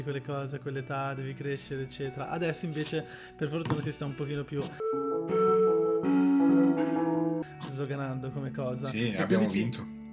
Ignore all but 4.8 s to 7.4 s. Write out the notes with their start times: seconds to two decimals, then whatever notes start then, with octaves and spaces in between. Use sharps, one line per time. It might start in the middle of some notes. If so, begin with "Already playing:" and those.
Already playing: A4
4.93 C#3
5.11 E3
5.29 F#3 A4
5.48 F#3
5.67 E3
5.85 E3
6.03 F#3 C#4
6.40 E3
6.49 F#3
6.57 E3
6.77 E3 D#4
6.85 C#4
6.92 E3 D#4
7.14 E3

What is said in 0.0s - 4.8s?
quelle cose a quell'età devi crescere eccetera adesso invece per fortuna si sta un pochino più